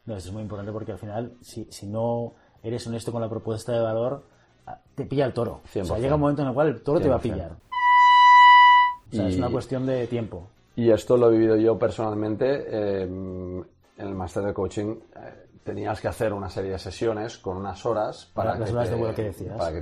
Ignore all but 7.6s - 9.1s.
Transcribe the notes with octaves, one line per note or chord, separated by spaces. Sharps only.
B5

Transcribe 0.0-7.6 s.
No, eso es muy importante porque al final, si, si no eres honesto con la propuesta de valor, ah, te pilla el toro. O sea, llega un momento en el cual el toro te va a pillar.